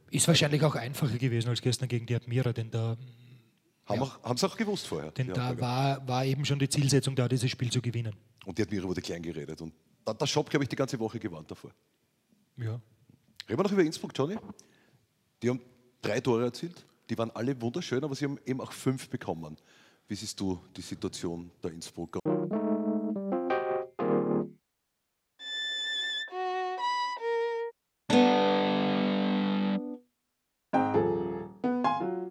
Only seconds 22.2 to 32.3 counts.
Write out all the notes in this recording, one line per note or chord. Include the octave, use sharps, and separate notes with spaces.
D#3 F#3 F4
G#3 A3 D#4
G3
C4 F4
F#4 G4 C5 D#5 G5
D#3 G3 A#3 C4 F4 G#4
A6
F#4
B5
A#4
G3 B3 D4 A4
G#2 C4 D#5 G5
D#1 F3 G#4 A4
B3
F5 G#5 C6
F#3 F4